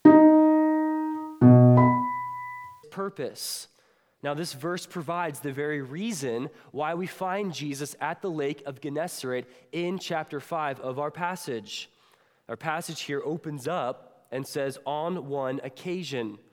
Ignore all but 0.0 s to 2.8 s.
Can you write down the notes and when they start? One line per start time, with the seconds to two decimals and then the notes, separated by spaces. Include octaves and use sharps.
0.05 D#4
1.41 B2
1.77 B5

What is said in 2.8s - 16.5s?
purpose. Now, this verse provides the very reason why we find Jesus at the lake of Gennesaret in chapter 5 of our passage. Our passage here opens up and says, On one occasion,